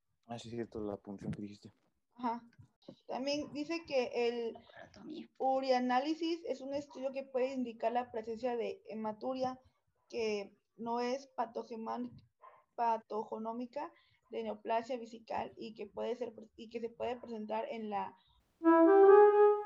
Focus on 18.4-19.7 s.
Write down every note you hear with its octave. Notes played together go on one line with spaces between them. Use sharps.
E4
G4
G4
G#4
G#4